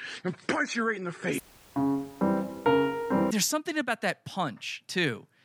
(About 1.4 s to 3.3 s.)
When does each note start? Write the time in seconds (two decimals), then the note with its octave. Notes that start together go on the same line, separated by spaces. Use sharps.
1.76 C#3
2.21 E3 G3 C4
2.66 C#3 A#4
3.10 E3 G3 C4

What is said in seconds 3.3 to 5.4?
There's something about that punch too.